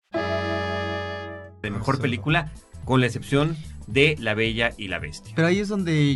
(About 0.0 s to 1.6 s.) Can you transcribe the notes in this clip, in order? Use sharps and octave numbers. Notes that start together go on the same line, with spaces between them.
F#2 G#3 E4 G#4 D5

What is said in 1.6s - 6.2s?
de mejor película, con la excepción de La Bella y la Bestia. Pero ahí es donde